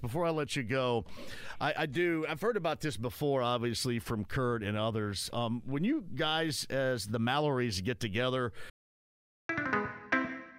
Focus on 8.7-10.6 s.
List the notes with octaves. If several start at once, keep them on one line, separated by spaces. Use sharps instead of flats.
E4
D4
C4
G#3 B3
C4 E4